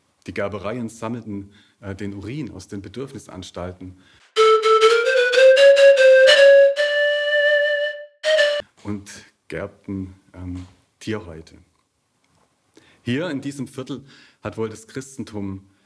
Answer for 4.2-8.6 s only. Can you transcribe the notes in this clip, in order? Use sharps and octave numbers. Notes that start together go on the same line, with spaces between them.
A4
A4
A4
A#4
C5
B4
B4
C5
C#5
C#5
C5
D5
C#5
D5
D#5
D5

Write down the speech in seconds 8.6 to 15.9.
und gerbten ähm, Tierhäute. Hier in diesem Viertel hat wohl das Christentum